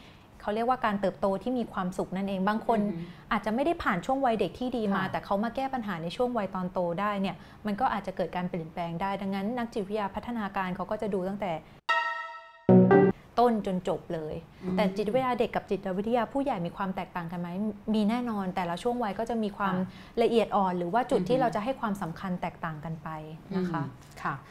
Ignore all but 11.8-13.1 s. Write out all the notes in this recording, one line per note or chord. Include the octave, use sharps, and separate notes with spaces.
E5 A#5
B2 F#3
A2 D3 F#3 G4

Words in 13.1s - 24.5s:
ต้นจนจบเลยอืมแต่จิตวิทยาเด็กกับจิตวิทยาผู้ใหญ่มีความแตกต่างกันไหมมีแน่นอน แต่ละช่วงวัยก็จะมีความค่ะละเอียดอ่อน หรือว่าจุดอือฮึที่เราจะให้ความสำคัญแตกต่างกันไปนะคะอืมค่ะ